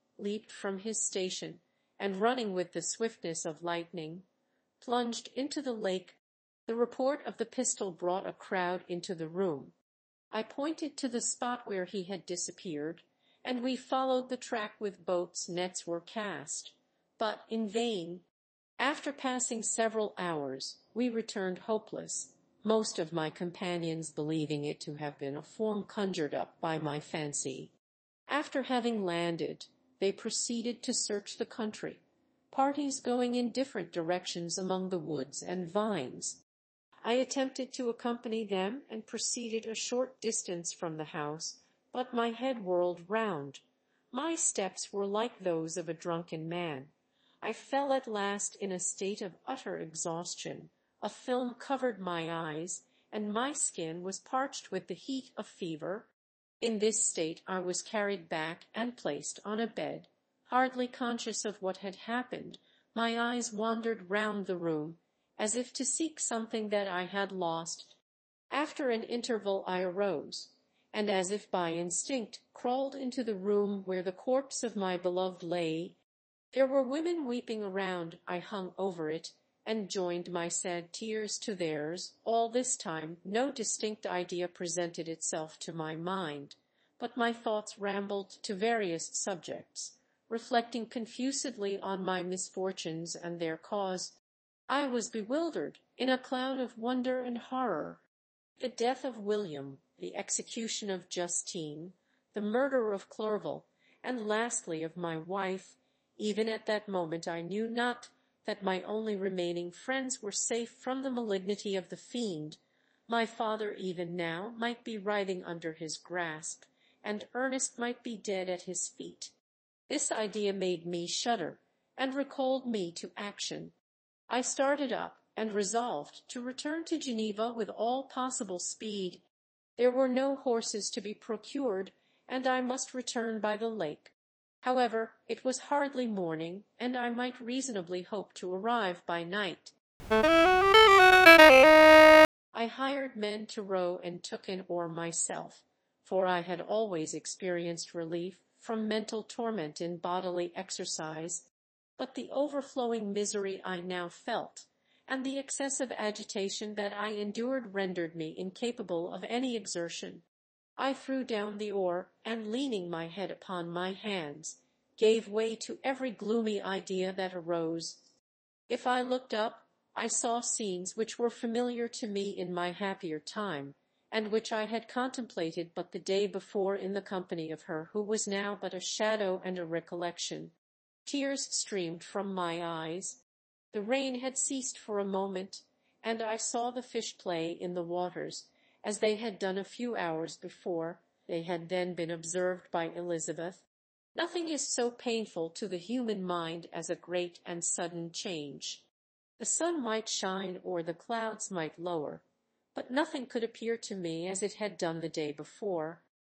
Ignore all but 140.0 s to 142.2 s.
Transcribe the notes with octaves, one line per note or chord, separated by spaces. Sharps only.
A3
D#4
E4
F#4
G4
A4
G4
F#4
F#4
E4
D#4
C4
D#4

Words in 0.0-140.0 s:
leaped from his station, and running with the swiftness of lightning, plunged into the lake. The report of the pistol brought a crowd into the room. I pointed to the spot where he had disappeared, and we followed the track with boats, nets were cast, but in vain. After passing several hours, we returned hopeless most of my companions believing it to have been a form conjured up by my fancy. After having landed, they proceeded to search the country, parties going in different directions among the woods and vines. I attempted to accompany them and proceeded a short distance from the house, but my head whirled round. My steps were like those of a drunken man. I fell at last in a state of utter exhaustion. A film covered my eyes, and my skin was parched with the heat of fever. In this state I was carried back and placed on a bed. Hardly conscious of what had happened, my eyes wandered round the room, as if to seek something that I had lost. After an interval I arose, and as if by instinct crawled into the room where the corpse of my beloved lay. There were women weeping around. I hung over it and joined my sad tears to theirs. All this time no distinct idea presented itself to my mind, but my thoughts rambled to various subjects, reflecting confusedly on my misfortunes and their cause. I was bewildered in a cloud of wonder and horror. The death of William, the execution of Justine, the murder of Clerval, and lastly of my wife, even at that moment I knew not that my only remaining friends were safe from the malignity of the fiend, my father even now might be writhing under his grasp, and Ernest might be dead at his feet. This idea made me shudder, and recalled me to action. I started up, and resolved to return to Geneva with all possible speed. There were no horses to be procured, and I must return by the lake. However, it was hardly morning, and I might reasonably hope to arrive by night.